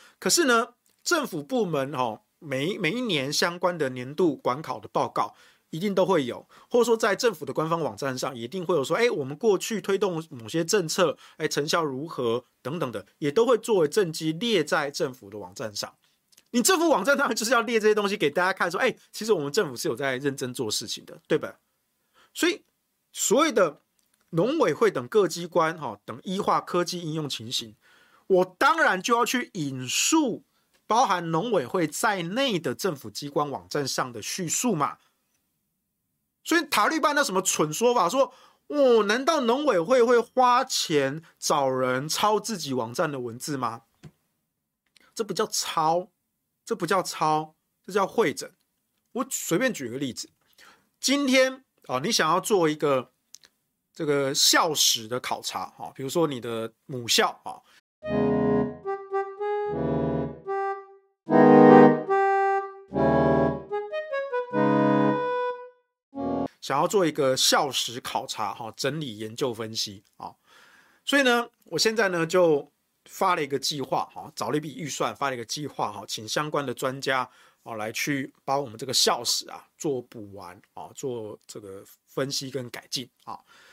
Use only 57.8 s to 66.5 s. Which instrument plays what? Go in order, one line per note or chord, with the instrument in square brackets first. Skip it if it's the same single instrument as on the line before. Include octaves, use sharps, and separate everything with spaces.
[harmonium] E2 C#3 G#3 D#5
G4
G4
G#4
D#2 C#3 E3
G4
D#3 G#3 B3 D#4 E4
G4
G4
D#2 C#3 G3 C#4 E4
G#4
D#5
C#5
B4
C#3 G#3 D#4 B4
E2 B2 A#3 C#4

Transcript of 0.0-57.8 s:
可是呢，政府部门哦。每每一年相关的年度管考的报告一定都会有，或者说在政府的官方网站上一定会有说，哎，我们过去推动某些政策，哎，成效如何等等的，也都会作为政绩列在政府的网站上。你政府网站上就是要列这些东西给大家看，说，哎，其实我们政府是有在认真做事情的，对吧？所以所谓的农委会等各机关哈等医化科技应用情形，我当然就要去引述。包含农委会在内的政府机关网站上的叙述嘛？所以塔利班那什么蠢说法说，哦，难道农委会会花钱找人抄自己网站的文字吗？这不叫抄，这不叫抄，这叫汇整。我随便举一个例子，今天啊，你想要做一个这个校史的考察哈，比如说你的母校啊。